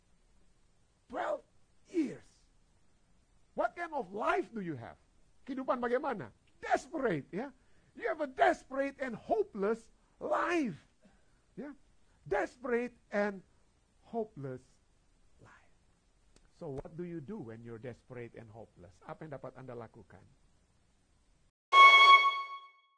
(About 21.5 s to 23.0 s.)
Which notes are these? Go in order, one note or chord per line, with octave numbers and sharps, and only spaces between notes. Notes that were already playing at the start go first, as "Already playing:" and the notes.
C#6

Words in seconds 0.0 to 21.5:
12 years. What kind of life do you have? Kehidupan bagaimana? Desperate, ya. You have a desperate and hopeless life. Ya. Desperate and hopeless life. So what do you do when you're desperate and hopeless? Apa yang dapat Anda lakukan?